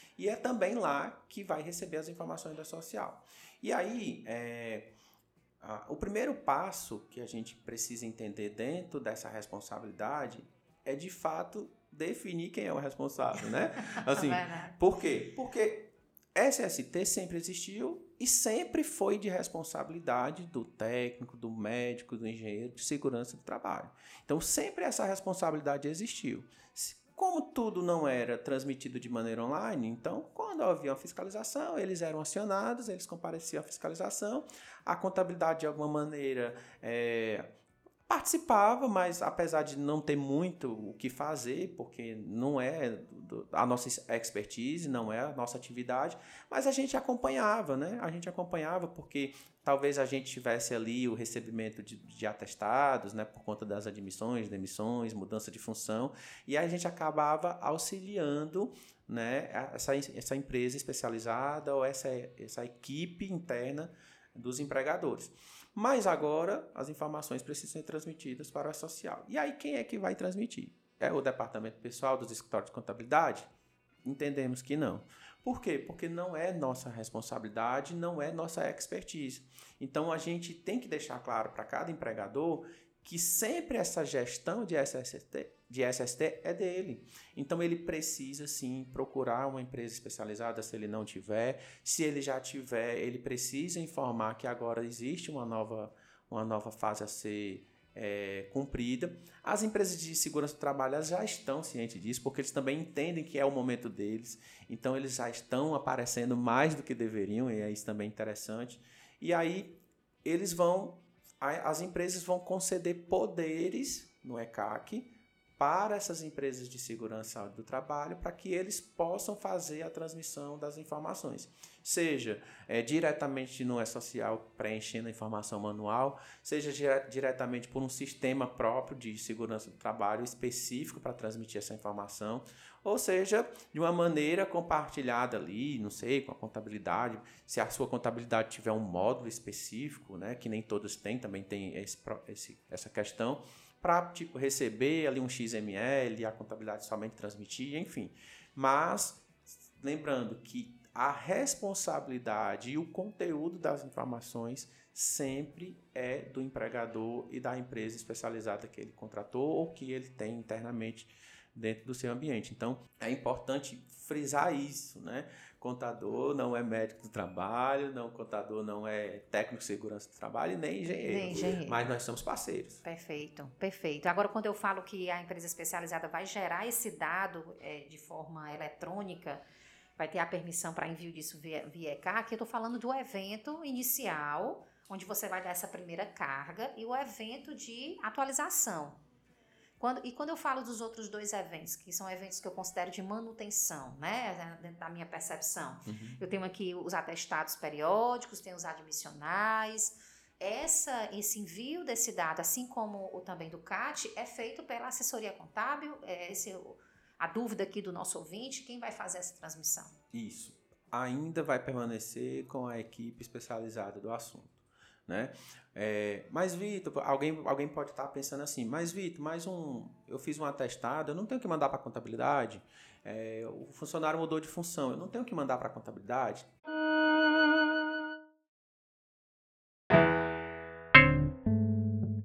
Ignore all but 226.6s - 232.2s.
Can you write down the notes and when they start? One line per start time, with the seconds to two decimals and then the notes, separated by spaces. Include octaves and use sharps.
226.71 D#4 F#6
229.90 E2 E3
230.95 D#1 D3 C4 C5 C#5
231.46 G#2 A3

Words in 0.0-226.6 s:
E é também lá que vai receber as informações da social. E aí, é, a, o primeiro passo que a gente precisa entender dentro dessa responsabilidade é, de fato, definir quem é o responsável, né? Assim, por quê? Porque SST sempre existiu e sempre foi de responsabilidade do técnico, do médico, do engenheiro de segurança do trabalho. Então, sempre essa responsabilidade existiu. Como tudo não era transmitido de maneira online, então, quando havia uma fiscalização, eles eram acionados, eles compareciam à fiscalização, a contabilidade, de alguma maneira, é, Participava, mas apesar de não ter muito o que fazer, porque não é a nossa expertise, não é a nossa atividade, mas a gente acompanhava, né? A gente acompanhava porque talvez a gente tivesse ali o recebimento de, de atestados, né? Por conta das admissões, demissões, mudança de função, e a gente acabava auxiliando né, essa, essa empresa especializada ou essa, essa equipe interna dos empregadores. Mas agora as informações precisam ser transmitidas para a social. E aí quem é que vai transmitir? É o departamento pessoal dos escritórios de contabilidade? Entendemos que não. Por quê? Porque não é nossa responsabilidade, não é nossa expertise. Então a gente tem que deixar claro para cada empregador que sempre essa gestão de SST, de SST é dele. Então ele precisa sim procurar uma empresa especializada se ele não tiver. Se ele já tiver, ele precisa informar que agora existe uma nova, uma nova fase a ser é, cumprida. As empresas de segurança do trabalho já estão cientes disso, porque eles também entendem que é o momento deles, então eles já estão aparecendo mais do que deveriam, e é isso também interessante. E aí eles vão as empresas vão conceder poderes no ECAC para essas empresas de segurança do trabalho para que eles possam fazer a transmissão das informações. Seja é, diretamente no E-Social, preenchendo a informação manual, seja dire diretamente por um sistema próprio de segurança do trabalho específico para transmitir essa informação, ou seja, de uma maneira compartilhada ali, não sei, com a contabilidade. Se a sua contabilidade tiver um módulo específico, né, que nem todos têm, também tem esse, esse, essa questão para tipo receber ali um XML, a contabilidade somente transmitir, enfim. Mas lembrando que a responsabilidade e o conteúdo das informações sempre é do empregador e da empresa especializada que ele contratou ou que ele tem internamente dentro do seu ambiente. Então, é importante frisar isso, né? Contador não é médico do trabalho, não contador não é técnico de segurança do trabalho, nem engenheiro. Nem engenheiro. Mas nós somos parceiros. Perfeito, perfeito. Agora, quando eu falo que a empresa especializada vai gerar esse dado é, de forma eletrônica, vai ter a permissão para envio disso via, via ECAC, eu estou falando do evento inicial, onde você vai dar essa primeira carga, e o evento de atualização. Quando, e quando eu falo dos outros dois eventos, que são eventos que eu considero de manutenção, né, dentro da minha percepção, uhum. eu tenho aqui os atestados periódicos, tenho os admissionais. Essa, esse envio desse dado, assim como o também do CAT, é feito pela assessoria contábil. É esse, a dúvida aqui do nosso ouvinte, quem vai fazer essa transmissão? Isso. Ainda vai permanecer com a equipe especializada do assunto. Né? É, mas, Vitor, alguém, alguém pode estar pensando assim, mas, Vitor, mais um. Eu fiz um atestado, eu não tenho que mandar para a contabilidade. É, o funcionário mudou de função, eu não tenho que mandar para a contabilidade.